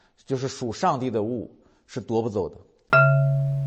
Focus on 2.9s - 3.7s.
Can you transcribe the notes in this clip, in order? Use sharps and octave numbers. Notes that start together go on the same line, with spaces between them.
C#3 E5